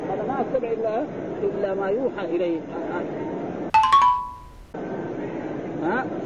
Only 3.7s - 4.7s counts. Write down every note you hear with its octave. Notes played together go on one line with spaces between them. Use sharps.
A5
C6
C#6
B5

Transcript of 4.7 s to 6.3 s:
ها؟